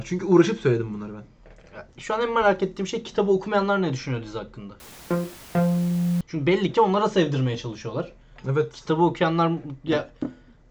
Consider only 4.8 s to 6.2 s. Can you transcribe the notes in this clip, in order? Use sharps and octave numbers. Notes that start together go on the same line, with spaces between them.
F3
F3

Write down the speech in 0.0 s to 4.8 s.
Çünkü uğraşıp söyledim bunları ben. şu an en merak ettiğim şey kitabı okumayanlar ne düşünüyor dizi hakkında.